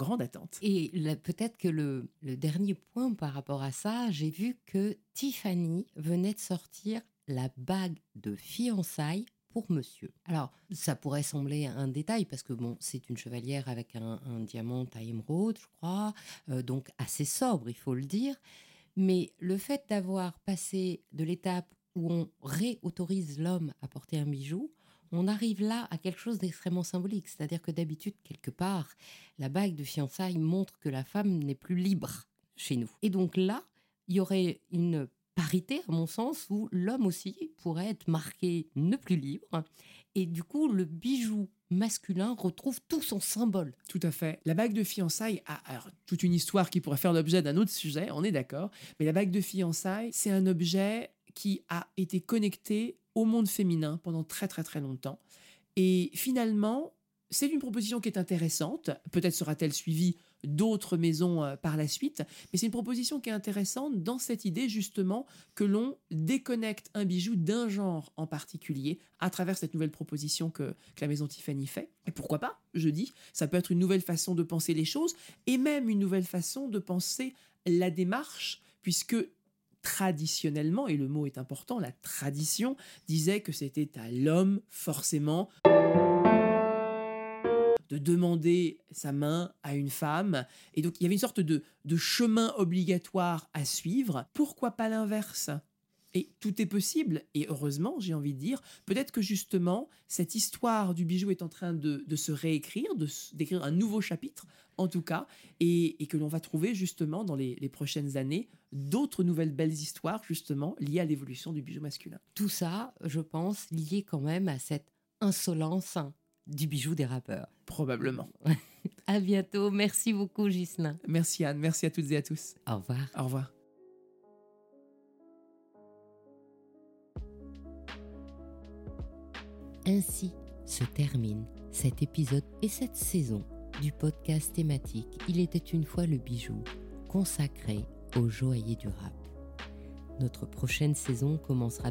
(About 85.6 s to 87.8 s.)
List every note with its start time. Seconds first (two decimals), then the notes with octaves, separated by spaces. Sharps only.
85.65 E3 G4 D5 A5
85.94 F3
86.25 A3
87.44 A#3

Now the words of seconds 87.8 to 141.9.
de demander sa main à une femme. Et donc il y avait une sorte de, de chemin obligatoire à suivre. Pourquoi pas l'inverse? Et tout est possible, et heureusement, j'ai envie de dire, peut-être que justement, cette histoire du bijou est en train de, se réécrire, de d'écrire un nouveau chapitre, en tout cas, et, que l'on va trouver justement dans les, les prochaines années d'autres nouvelles belles histoires, justement, liées à l'évolution du bijou masculin. Tout ça, je pense, lié quand même à cette insolence du bijou des rappeurs. Probablement. à bientôt. Merci beaucoup, Gislain. Merci, Anne. Merci à toutes et à tous. Au revoir. Au revoir. Ainsi se termine cet épisode et cette saison du podcast thématique Il était une fois le bijou, consacré aux joailliers du rap. Notre prochaine saison commencera